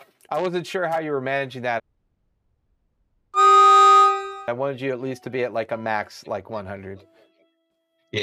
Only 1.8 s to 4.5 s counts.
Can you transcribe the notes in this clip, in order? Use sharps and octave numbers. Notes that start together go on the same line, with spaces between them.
G4 D#6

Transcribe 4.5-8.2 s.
I wanted you at least to be at like a max, like 100. Yeah.